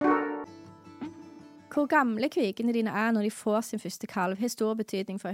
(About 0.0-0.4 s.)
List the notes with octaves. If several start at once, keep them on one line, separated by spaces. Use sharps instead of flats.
D4 F#4 A4 A#4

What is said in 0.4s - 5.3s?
Hvor gamle kvikene dine er når de får sin første kalv, har stor betydning for